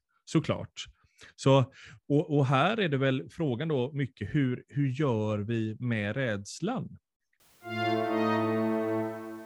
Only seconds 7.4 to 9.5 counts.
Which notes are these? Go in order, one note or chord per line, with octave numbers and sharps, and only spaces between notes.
A2 A3 F4 F5
D#4 D#5